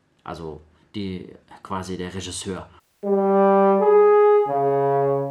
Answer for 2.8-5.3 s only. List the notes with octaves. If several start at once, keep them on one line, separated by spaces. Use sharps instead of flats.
G3
G#4
C#3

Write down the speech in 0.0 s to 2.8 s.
Also die quasi der Regisseur.